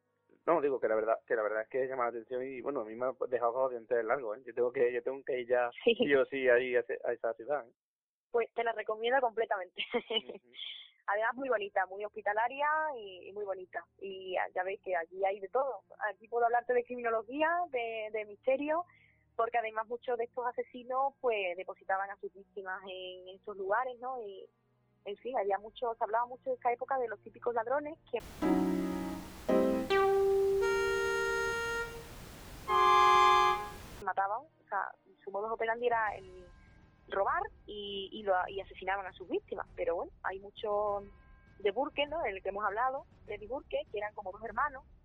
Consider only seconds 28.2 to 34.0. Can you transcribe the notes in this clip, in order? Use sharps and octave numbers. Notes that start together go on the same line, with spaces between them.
F#3 C#4 D#4 E4
G3 A3 C4 E4 C5 D#5
G4
A#4
F#4 G#4 C6 D6